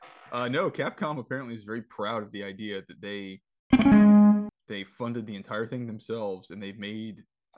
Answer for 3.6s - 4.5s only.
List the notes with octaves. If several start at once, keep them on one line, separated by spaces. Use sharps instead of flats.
C4
A3
C#4
G#3